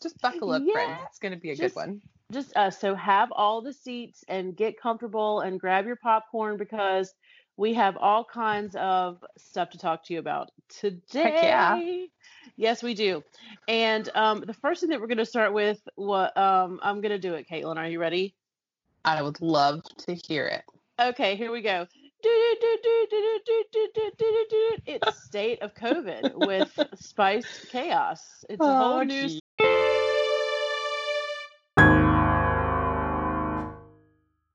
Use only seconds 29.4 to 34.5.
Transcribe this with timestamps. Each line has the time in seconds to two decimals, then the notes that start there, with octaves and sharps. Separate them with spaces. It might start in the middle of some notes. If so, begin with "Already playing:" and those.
29.60 A4 C5 D5
31.77 G#1 D#2 G#6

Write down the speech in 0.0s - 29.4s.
Just buckle up, Yeah. friends. It's going to be a Just- good one. Just uh, so have all the seats and get comfortable and grab your popcorn because we have all kinds of stuff to talk to you about today. yeah. Yes, we do. And um, the first thing that we're going to start with, what um, I'm going to do it, Caitlin. Are you ready? I would love to hear it. Okay, here we go. It's state of COVID with Spice Chaos. It's a oh, whole Oh, new geez.